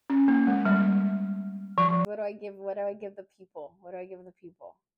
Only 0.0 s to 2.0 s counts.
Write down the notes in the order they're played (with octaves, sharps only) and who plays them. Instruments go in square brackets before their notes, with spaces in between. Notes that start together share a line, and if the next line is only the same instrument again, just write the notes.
[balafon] C#4
A#3
G#3
G3
F3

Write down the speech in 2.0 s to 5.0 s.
What do I give? What do I give the people? What do I give the people?